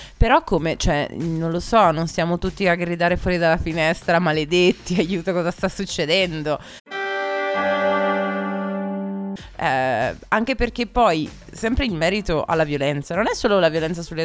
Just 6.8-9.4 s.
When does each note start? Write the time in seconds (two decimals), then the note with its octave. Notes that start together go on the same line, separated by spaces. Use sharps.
6.91 D4 G4 G5 E6 G6
7.54 G2 C#4 D5 G#5 A5